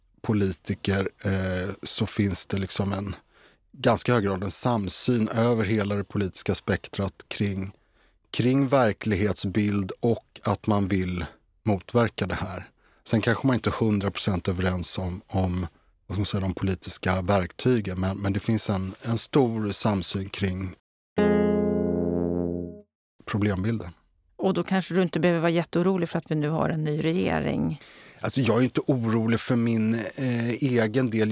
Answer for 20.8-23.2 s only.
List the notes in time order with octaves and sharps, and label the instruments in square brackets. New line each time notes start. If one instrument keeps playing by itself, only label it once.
[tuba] F2 [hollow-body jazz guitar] G#3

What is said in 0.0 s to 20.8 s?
politiker eh, så finns det liksom en ganska hög grad en samsyn över hela det politiska spektrat kring, kring verklighetsbild och att man vill motverka det här. Sen kanske man inte är 100% överens om, om ska man säga, de politiska verktygen men, men det finns en, en stor samsyn kring